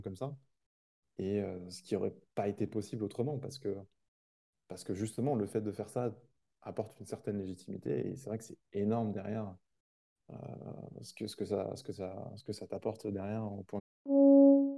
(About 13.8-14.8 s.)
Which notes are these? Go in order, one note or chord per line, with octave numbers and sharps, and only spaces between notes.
C#4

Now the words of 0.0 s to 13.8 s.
comme ça, et ce qui n'aurait pas été possible autrement, parce que, parce que justement, le fait de faire ça apporte une certaine légitimité, et c'est vrai que c'est énorme derrière ce, que, ce, que ça, ce, que ça, ce que ça t'apporte derrière au point